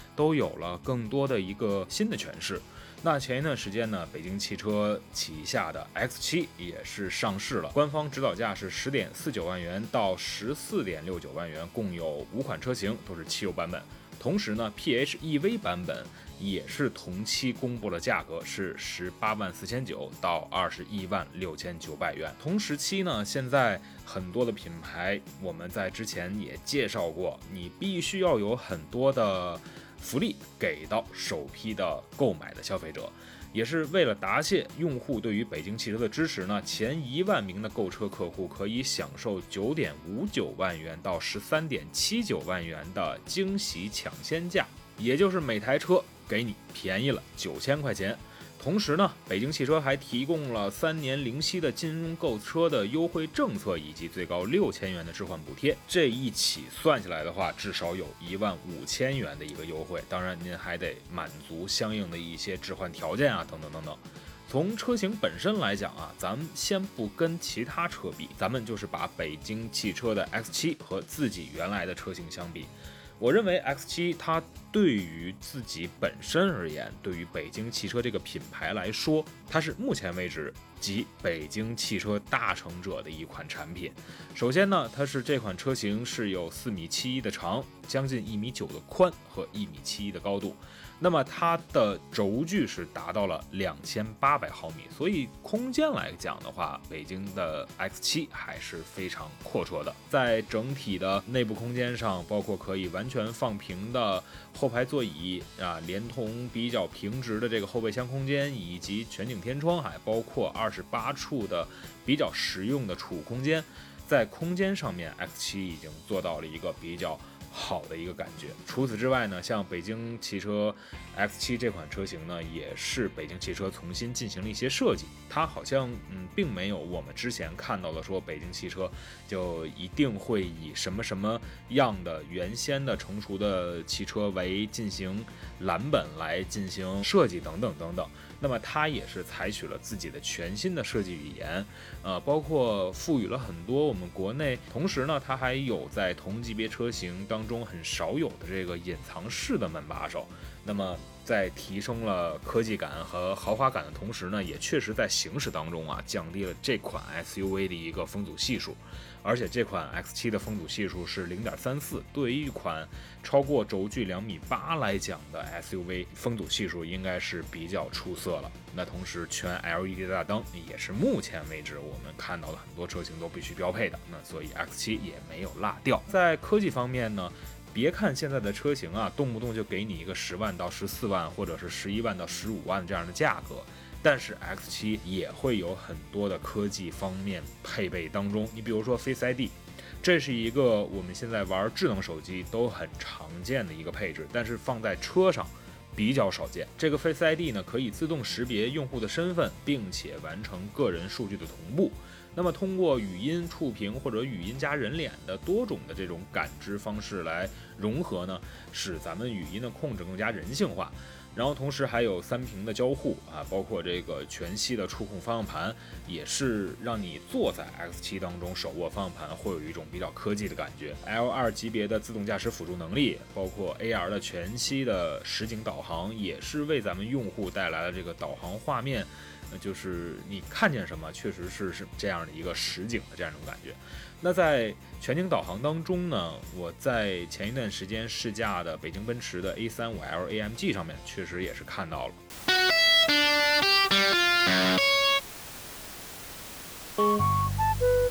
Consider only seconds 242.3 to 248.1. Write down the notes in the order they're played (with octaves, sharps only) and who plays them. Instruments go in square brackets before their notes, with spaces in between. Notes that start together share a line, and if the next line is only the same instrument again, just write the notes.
[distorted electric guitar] F#4
E5
D4
G4
G3
F4
F#2
C#5
[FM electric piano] G#3 [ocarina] C#6
[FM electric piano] G1 [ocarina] C#6
[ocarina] A5
B4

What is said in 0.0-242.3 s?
都有了更多的一个新的诠释。那前一段时间呢，北京汽车旗下的 X7 也是上市了，官方指导价是十点四九万元到十四点六九万元，共有五款车型，都是汽油版本。同时呢，PHEV 版本 也是同期公布了价格，是十八万四千九到二十一万六千九百元。同时期呢，现在很多的品牌，我们在之前也介绍过，你必须要有很多的。福利给到首批的购买的消费者，也是为了答谢用户对于北京汽车的支持呢。前一万名的购车客户可以享受九点五九万元到十三点七九万元的惊喜抢先价，也就是每台车给你便宜了九千块钱。同时呢，北京汽车还提供了三年零息的金融购车的优惠政策，以及最高六千元的置换补贴。这一起算下来的话，至少有一万五千元的一个优惠。当然，您还得满足相应的一些置换条件啊，等等等等。从车型本身来讲啊，咱们先不跟其他车比，咱们就是把北京汽车的 X7 和自己原来的车型相比。我认为 X7 它 对于自己本身而言，对于北京汽车这个品牌来说，它是目前为止集北京汽车大成者的一款产品。首先呢，它是这款车型是有四米七一的长，将近一米九的宽和一米七一的高度。那么它的轴距是达到了两千八百毫米，所以空间来讲的话，北京的 X7 还是非常阔绰的。在整体的内部空间上，包括可以完全放平的后排座椅啊，连同比较平直的这个后备箱空间，以及全景天窗，还包括二十八处的比较实用的储物空间，在空间上面，X 七已经做到了一个比较。好的一个感觉。除此之外呢，像北京汽车 X7 这款车型呢，也是北京汽车重新进行了一些设计。它好像嗯，并没有我们之前看到的说北京汽车就一定会以什么什么样的原先的成熟的汽车为进行蓝本来进行设计等等等等。那么它也是采取了自己的全新的设计语言，呃，包括赋予了很多我们国内，同时呢，它还有在同级别车型当中很少有的这个隐藏式的门把手。那么在提升了科技感和豪华感的同时呢，也确实在行驶当中啊降低了这款 SUV 的一个风阻系数。而且这款 X7 的风阻系数是零点三四，对于一款 超过轴距两米八来讲的 SUV，风阻系数应该是比较出色了。那同时全 LED 大灯也是目前为止我们看到的很多车型都必须标配的，那所以 X7 也没有落掉。在科技方面呢，别看现在的车型啊，动不动就给你一个十万到十四万，或者是十一万到十五万这样的价格。但是 X7 也会有很多的科技方面配备当中，你比如说 Face ID，这是一个我们现在玩智能手机都很常见的一个配置，但是放在车上比较少见。这个 Face ID 呢，可以自动识别用户的身份，并且完成个人数据的同步。那么通过语音、触屏或者语音加人脸的多种的这种感知方式来融合呢，使咱们语音的控制更加人性化。然后同时还有三屏的交互啊，包括这个全息的触控方向盘，也是让你坐在 X7 当中手握方向盘会有一种比较科技的感觉。L2 级别的自动驾驶辅助能力，包括 AR 的全息的实景导航，也是为咱们用户带来了这个导航画面。那就是你看见什么，确实是是这样的一个实景的这样一种感觉。那在全景导航当中呢，我在前一段时间试驾的北京奔驰的 A35L AMG 上面，确实也是看到了。